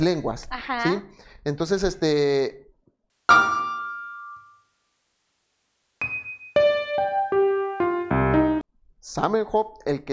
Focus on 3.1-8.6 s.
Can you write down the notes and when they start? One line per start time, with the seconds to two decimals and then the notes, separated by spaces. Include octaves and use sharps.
3.29 D6 F6
6.01 D#7
6.56 D5
6.98 G5
7.32 G4
7.80 F4
8.11 C2
8.34 D#4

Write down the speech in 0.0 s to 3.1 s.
lenguas, ¿sí? Entonces, este